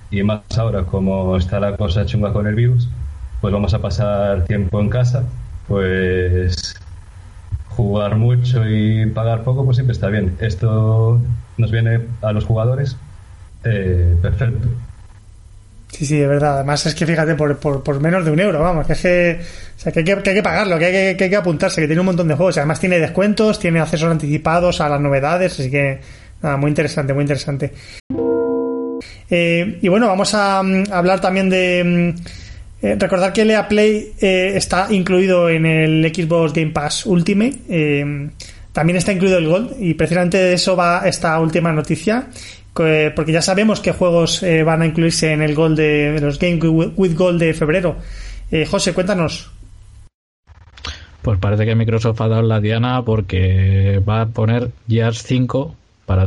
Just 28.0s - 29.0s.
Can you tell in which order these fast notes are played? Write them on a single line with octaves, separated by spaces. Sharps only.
C4 E4 A#4